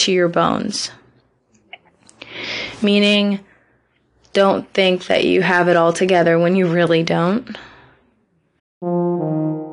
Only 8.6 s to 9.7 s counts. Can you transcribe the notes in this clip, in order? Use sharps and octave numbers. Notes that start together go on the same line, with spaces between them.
F3
D#3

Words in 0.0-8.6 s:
to your bones. Meaning, don't think that you have it all together when you really don't.